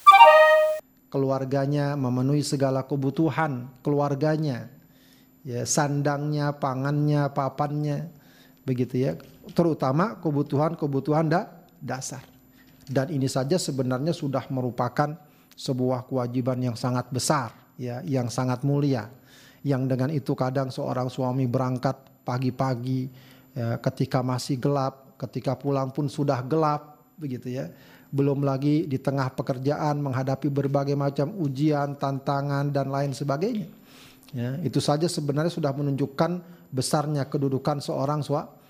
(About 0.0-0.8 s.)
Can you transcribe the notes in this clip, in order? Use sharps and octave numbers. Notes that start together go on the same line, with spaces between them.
D6
G5
A#5
D#5